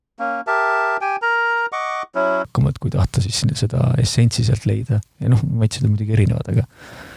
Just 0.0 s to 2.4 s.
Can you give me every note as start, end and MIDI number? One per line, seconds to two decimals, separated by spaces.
0.19 0.41 58
0.19 0.41 61
0.47 0.97 67
0.47 0.97 70
0.47 0.97 76
0.47 0.97 81
1.01 1.16 67
1.01 1.16 79
1.01 1.16 80
1.22 1.66 70
1.22 1.66 82
1.72 2.03 75
1.72 2.03 78
1.72 2.03 85
1.72 2.03 86
2.15 2.42 54
2.15 2.42 61
2.15 2.42 64